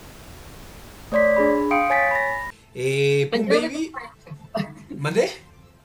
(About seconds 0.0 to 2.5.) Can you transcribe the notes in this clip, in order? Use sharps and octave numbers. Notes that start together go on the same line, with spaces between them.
A3 C#5 D5 C6 B6
D4 G#4 B5
F5 G5 C6 D#6 C#7 D7
C#5 G#5 A6 B6
B5 A#6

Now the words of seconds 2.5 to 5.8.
Eh, pues Baby. ¿Mandé?